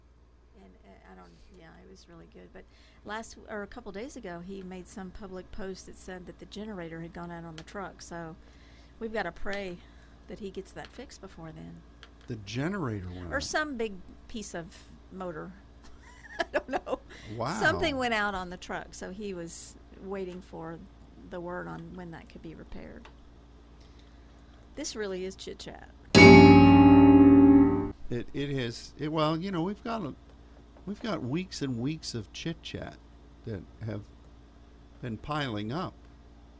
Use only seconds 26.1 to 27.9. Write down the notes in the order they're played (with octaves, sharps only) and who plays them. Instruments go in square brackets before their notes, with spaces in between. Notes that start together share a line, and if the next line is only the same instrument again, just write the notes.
[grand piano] A#1 G2 C#7 [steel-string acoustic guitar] C#4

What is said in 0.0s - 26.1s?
and uh, I don't. Yeah, it was really good. But last or a couple days ago, he made some public post that said that the generator had gone out on the truck. So we've got to pray that he gets that fixed before then, the generator went. or out. some big piece of motor. I don't know. Wow. Something went out on the truck, so he was waiting for the word on when that could be repaired. This really is chit chat.